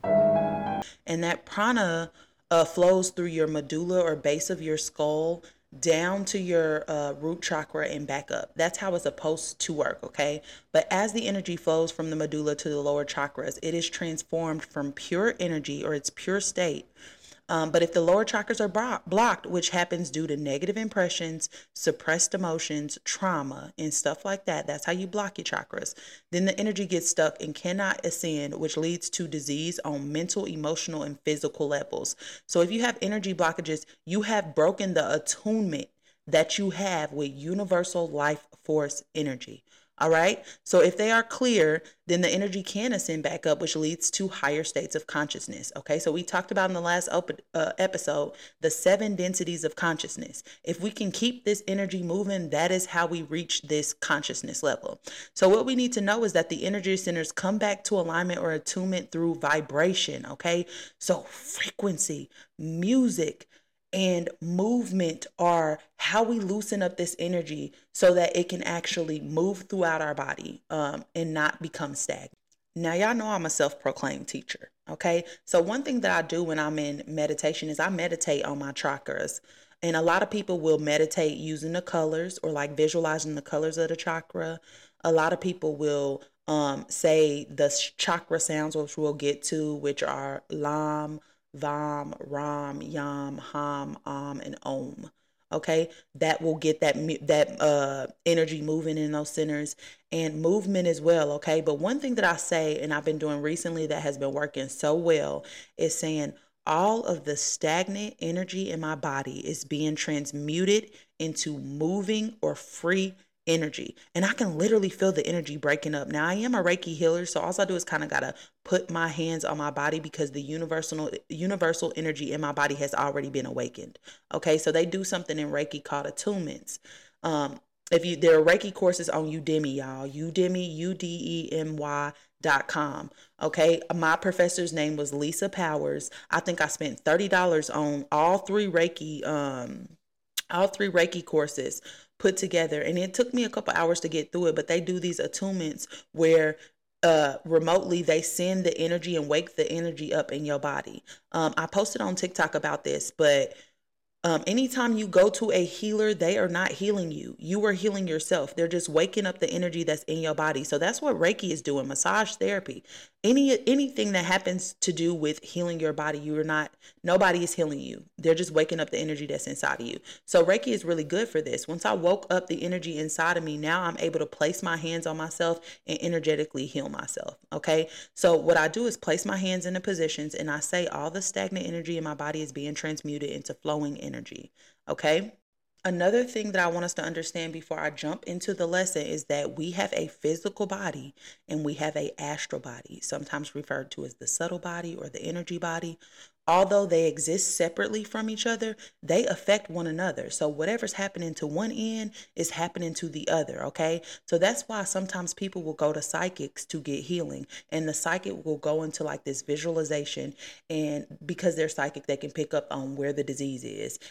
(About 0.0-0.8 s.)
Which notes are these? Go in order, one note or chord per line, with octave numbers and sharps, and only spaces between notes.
G2 D#3 G#3 E5
G#5
G5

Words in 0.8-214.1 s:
And that prana uh, flows through your medulla or base of your skull down to your uh, root chakra and back up. That's how it's supposed to work, okay? But as the energy flows from the medulla to the lower chakras, it is transformed from pure energy or its pure state um, but if the lower chakras are bro- blocked, which happens due to negative impressions, suppressed emotions, trauma, and stuff like that, that's how you block your chakras. Then the energy gets stuck and cannot ascend, which leads to disease on mental, emotional, and physical levels. So if you have energy blockages, you have broken the attunement that you have with universal life force energy. All right. So if they are clear, then the energy can ascend back up, which leads to higher states of consciousness. Okay. So we talked about in the last op- uh, episode the seven densities of consciousness. If we can keep this energy moving, that is how we reach this consciousness level. So what we need to know is that the energy centers come back to alignment or attunement through vibration. Okay. So frequency, music, and movement are how we loosen up this energy so that it can actually move throughout our body um, and not become stagnant. Now, y'all know I'm a self proclaimed teacher. Okay. So, one thing that I do when I'm in meditation is I meditate on my chakras. And a lot of people will meditate using the colors or like visualizing the colors of the chakra. A lot of people will um, say the chakra sounds, which we'll get to, which are Lam, Vam, Ram, Yam, Ham, Am, and Om. Okay, that will get that that uh, energy moving in those centers and movement as well. Okay, but one thing that I say, and I've been doing recently that has been working so well, is saying all of the stagnant energy in my body is being transmuted into moving or free energy. And I can literally feel the energy breaking up. Now I am a Reiki healer, so all I do is kind of gotta put my hands on my body because the universal universal energy in my body has already been awakened. Okay, so they do something in Reiki called attunements. Um, if you there are Reiki courses on Udemy, y'all. Udemy, U D E M Y dot com. Okay. My professor's name was Lisa Powers. I think I spent $30 on all three Reiki um all three Reiki courses put together. And it took me a couple hours to get through it, but they do these attunements where uh, remotely they send the energy and wake the energy up in your body. Um, I posted on TikTok about this, but um, anytime you go to a healer, they are not healing you. You are healing yourself. They're just waking up the energy that's in your body. So that's what Reiki is doing, massage therapy. Any anything that happens to do with healing your body, you are not nobody is healing you. They're just waking up the energy that's inside of you. So Reiki is really good for this. Once I woke up the energy inside of me, now I'm able to place my hands on myself and energetically heal myself. Okay. So what I do is place my hands in the positions and I say all the stagnant energy in my body is being transmuted into flowing energy. Okay. Another thing that I want us to understand before I jump into the lesson is that we have a physical body and we have a astral body, sometimes referred to as the subtle body or the energy body although they exist separately from each other, they affect one another. So whatever's happening to one end is happening to the other. Okay. So that's why sometimes people will go to psychics to get healing, and the psychic will go into like this visualization. And because they're psychic, they can pick up on where the disease is.